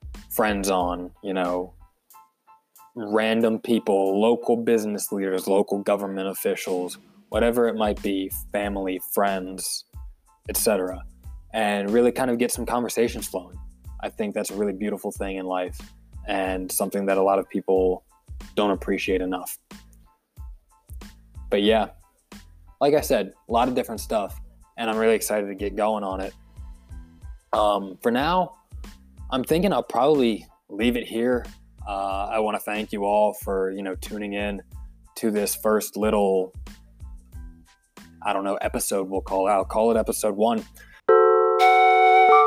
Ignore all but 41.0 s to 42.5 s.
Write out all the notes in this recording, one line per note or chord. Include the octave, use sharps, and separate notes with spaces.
F#4 A4 C5
F#5
A4 D6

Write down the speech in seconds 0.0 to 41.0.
friends on, you know, random people, local business leaders, local government officials, whatever it might be, family, friends, etc. And really kind of get some conversations flowing. I think that's a really beautiful thing in life and something that a lot of people don't appreciate enough. But yeah, like I said, a lot of different stuff and I'm really excited to get going on it. Um, for now, I'm thinking I'll probably leave it here. Uh, I want to thank you all for you know tuning in to this first little I don't know episode we'll call. I'll call it episode one